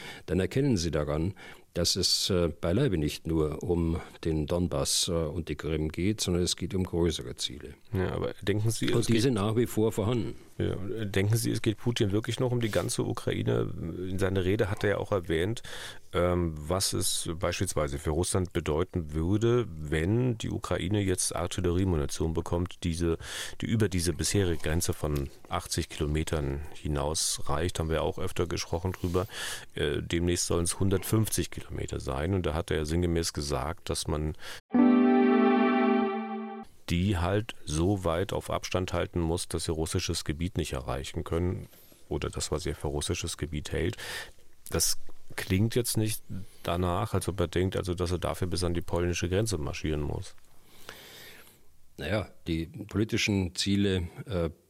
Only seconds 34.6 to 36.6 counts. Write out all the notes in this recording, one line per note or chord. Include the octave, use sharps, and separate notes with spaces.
A3 B3 D4 G4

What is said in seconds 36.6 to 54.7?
die halt so weit auf Abstand halten muss, dass sie russisches Gebiet nicht erreichen können oder das, was er für russisches Gebiet hält. Das klingt jetzt nicht danach, als ob er denkt, also dass er dafür bis an die polnische Grenze marschieren muss. Naja, die politischen Ziele äh,